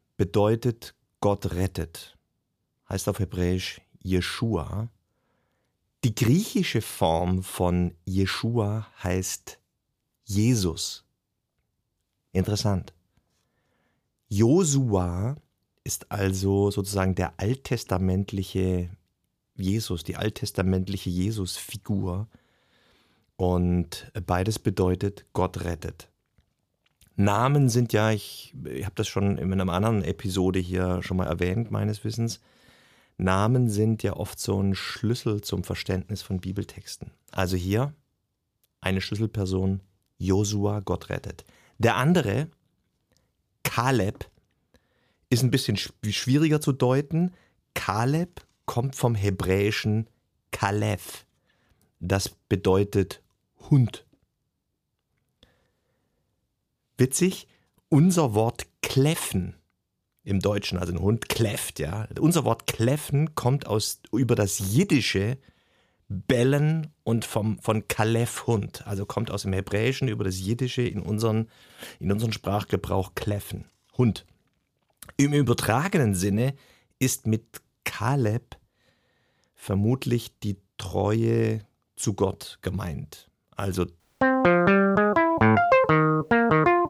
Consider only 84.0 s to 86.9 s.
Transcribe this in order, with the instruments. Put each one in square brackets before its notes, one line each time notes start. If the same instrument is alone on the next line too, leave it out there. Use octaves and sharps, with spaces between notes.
[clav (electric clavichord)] C4
F3
G3
G#3
E4
A2
F5
C5
D#3
A#3
D#3
F4